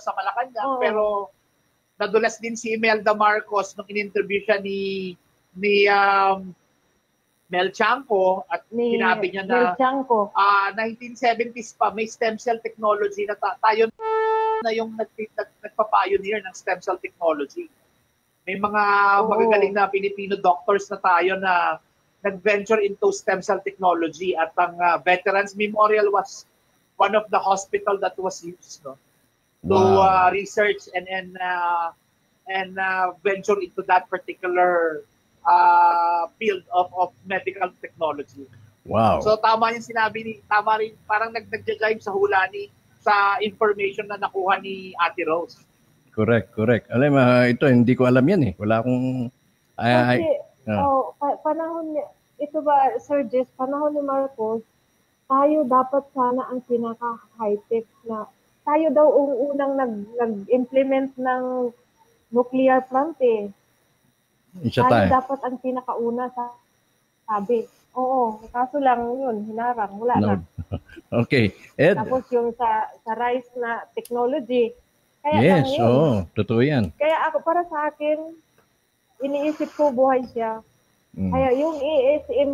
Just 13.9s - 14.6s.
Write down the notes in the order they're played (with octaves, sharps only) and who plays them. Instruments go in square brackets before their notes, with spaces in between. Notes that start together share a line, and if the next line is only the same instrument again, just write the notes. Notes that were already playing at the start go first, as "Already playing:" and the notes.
[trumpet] A4